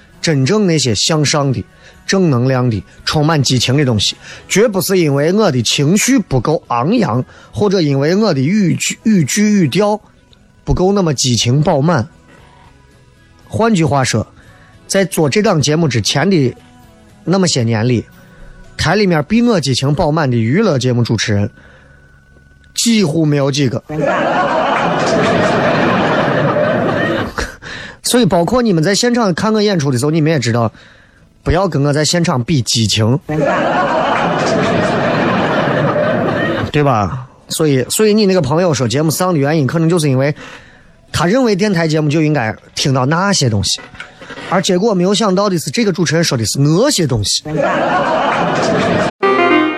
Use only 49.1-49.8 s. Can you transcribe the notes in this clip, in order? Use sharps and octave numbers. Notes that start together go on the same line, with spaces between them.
B2 G#3 C4 G4
F4
D#4